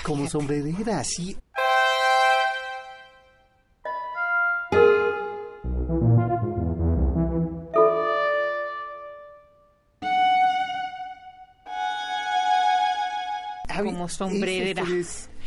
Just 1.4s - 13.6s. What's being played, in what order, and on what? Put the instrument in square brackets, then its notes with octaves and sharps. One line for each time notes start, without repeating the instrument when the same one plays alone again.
[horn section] C5 E5 G5
[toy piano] D#5 [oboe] B5
[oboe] F5
[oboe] F4 [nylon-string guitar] G#4 [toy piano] A#4 D#5 G#5
[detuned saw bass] B1
E3
A#2
F4
G#2
E2
E2
C2
E3
[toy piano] F4 A4 E5 [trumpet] D5
[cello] F#5
[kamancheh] F#5 G#5